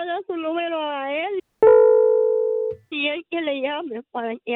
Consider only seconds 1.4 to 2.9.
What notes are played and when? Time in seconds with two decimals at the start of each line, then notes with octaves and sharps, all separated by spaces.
1.63 A4 B4